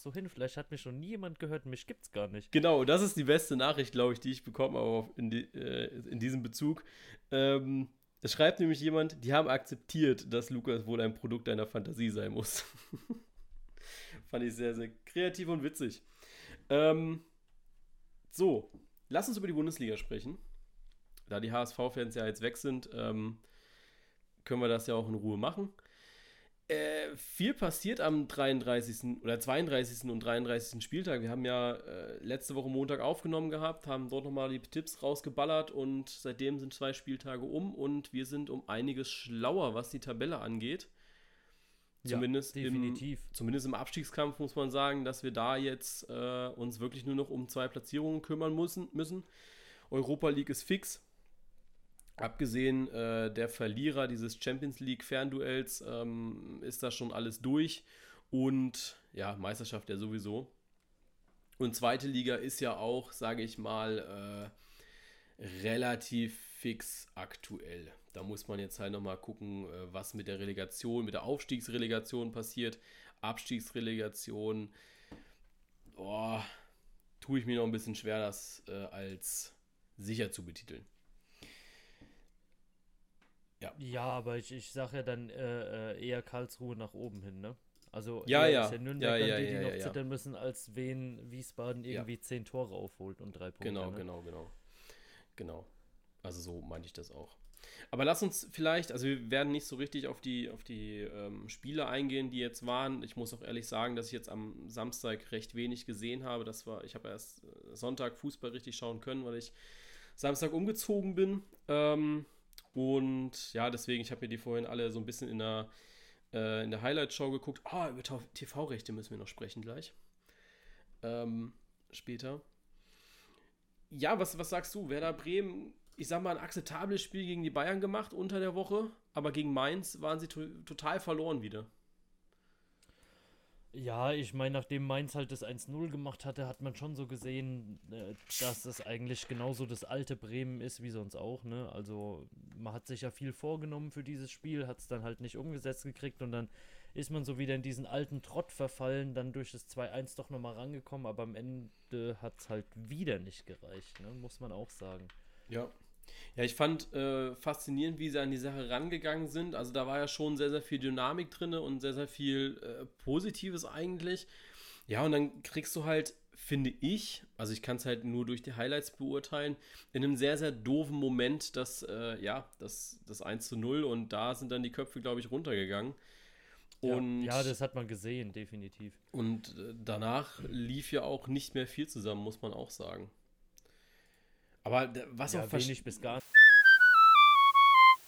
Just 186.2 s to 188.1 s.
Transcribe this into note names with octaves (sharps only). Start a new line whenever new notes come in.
A6
G#6
G6
F#6
E6
D6
C#6
C#6
C6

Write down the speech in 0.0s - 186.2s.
so hin. Vielleicht hat mich schon nie jemand gehört mich gibt's gar nicht. Genau, das ist die beste Nachricht, glaube ich, die ich bekomme, aber in, die, äh, in diesem Bezug. Ähm, es schreibt nämlich jemand, die haben akzeptiert, dass Lukas wohl ein Produkt deiner Fantasie sein muss. Fand ich sehr, sehr kreativ und witzig. Ähm, so, lass uns über die Bundesliga sprechen da die HSV-Fans ja jetzt weg sind, ähm, können wir das ja auch in Ruhe machen. Äh, viel passiert am 33. oder 32. und 33. Spieltag. Wir haben ja äh, letzte Woche Montag aufgenommen gehabt, haben dort nochmal die Tipps rausgeballert und seitdem sind zwei Spieltage um und wir sind um einiges schlauer, was die Tabelle angeht. Zumindest, ja, definitiv. Im, zumindest im Abstiegskampf muss man sagen, dass wir da jetzt äh, uns wirklich nur noch um zwei Platzierungen kümmern müssen. müssen. Europa League ist fix. Abgesehen äh, der Verlierer dieses Champions League Fernduells ähm, ist das schon alles durch. Und ja, Meisterschaft ja sowieso. Und zweite Liga ist ja auch, sage ich mal, äh, relativ fix aktuell. Da muss man jetzt halt nochmal gucken, äh, was mit der Relegation, mit der Aufstiegsrelegation passiert. Abstiegsrelegation, oh, tue ich mir noch ein bisschen schwer, das äh, als sicher zu betiteln. Ja, ja aber ich, ich sage ja dann äh, äh, eher Karlsruhe nach oben hin, ne? Also ja, ja. ist ja Nürnberg ja, ja, die, die noch zittern müssen, als wen Wiesbaden irgendwie zehn Tore aufholt und drei Punkte. Genau, ne? genau, genau. Genau. Also so meinte ich das auch. Aber lass uns vielleicht, also wir werden nicht so richtig auf die, auf die ähm, Spiele eingehen, die jetzt waren. Ich muss auch ehrlich sagen, dass ich jetzt am Samstag recht wenig gesehen habe. Das war, ich habe erst äh, Sonntag Fußball richtig schauen können, weil ich Samstag umgezogen bin. Ähm, und ja, deswegen, ich habe mir die vorhin alle so ein bisschen in der, äh, der Highlight-Show geguckt. Ah, über TV-Rechte müssen wir noch sprechen gleich. Ähm, später. Ja, was, was sagst du? Werder Bremen, ich sag mal, ein akzeptables Spiel gegen die Bayern gemacht unter der Woche, aber gegen Mainz waren sie to total verloren wieder. Ja, ich meine, nachdem Mainz halt das 1-0 gemacht hatte, hat man schon so gesehen, äh, dass das eigentlich genauso das alte Bremen ist wie sonst auch. Ne? Also man hat sich ja viel vorgenommen für dieses Spiel, hat es dann halt nicht umgesetzt gekriegt und dann ist man so wieder in diesen alten Trott verfallen, dann durch das 2-1 doch nochmal rangekommen, aber am Ende hat es halt wieder nicht gereicht, ne? muss man auch sagen. Ja, Ja, ich fand äh, faszinierend, wie sie an die Sache rangegangen sind. Also da war ja schon sehr, sehr viel Dynamik drin und sehr, sehr viel äh, Positives eigentlich. Ja, und dann kriegst du halt, finde ich, also ich kann es halt nur durch die Highlights beurteilen, in einem sehr, sehr doofen Moment das, äh, ja, das, das 1 zu 0 und da sind dann die Köpfe, glaube ich, runtergegangen. Und, ja, ja, das hat man gesehen, definitiv. Und äh, danach lief ja auch nicht mehr viel zusammen, muss man auch sagen. Aber was ja, auch wenig bis gar